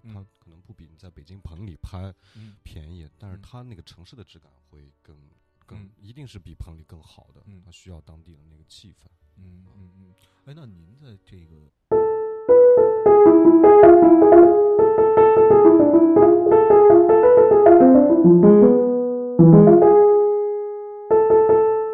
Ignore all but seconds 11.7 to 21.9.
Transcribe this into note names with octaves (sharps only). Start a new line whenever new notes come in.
A4
B4
A4
G#4
E4
E4
G#4
F4
E4
G#4
F4
G#4
A4
A4
A4
A4
G#4
E4
D4
E4
G#4
F4
G#4
A4
G#4
F4
A4
B4
A4
G#4
F4
C4
D4
E4
F3
G#3
B3
E3
G#3
F4
G#4
A4
A4
A4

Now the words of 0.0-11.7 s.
它可能不比你在北京棚里拍便宜，但是它那个城市的质感会更更，一定是比棚里更好的。它需要当地的那个气氛。嗯嗯嗯。哎，那您在这个